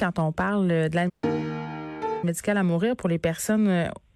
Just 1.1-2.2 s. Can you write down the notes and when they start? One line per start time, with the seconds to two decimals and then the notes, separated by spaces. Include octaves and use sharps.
1.23 D#2 D#3 A#4
2.02 A4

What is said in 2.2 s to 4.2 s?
médicale à mourir pour les personnes